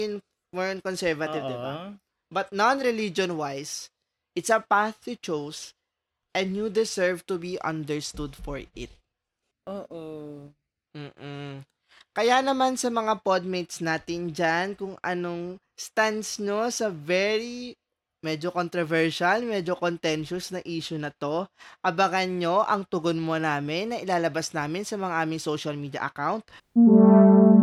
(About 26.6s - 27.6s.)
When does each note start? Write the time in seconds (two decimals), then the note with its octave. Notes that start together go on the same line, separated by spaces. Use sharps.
26.76 A#3
26.86 G3 A3